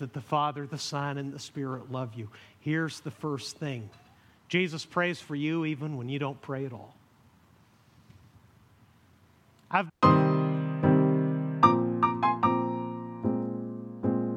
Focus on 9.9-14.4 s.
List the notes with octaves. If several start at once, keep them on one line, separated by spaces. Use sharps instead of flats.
C3 D#3 G3 C4 C6 D#6
C3 D#3 G3 C4
A#2 F3 C4 A#5 D6
A#5 D6
G#5 C6
A#2 F3 C4 A#5 D6
A#2 G#3 C4
A#2 G#3 C4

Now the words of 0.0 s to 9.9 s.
that the Father, the Son, and the Spirit love you. Here's the first thing Jesus prays for you even when you don't pray at all. I've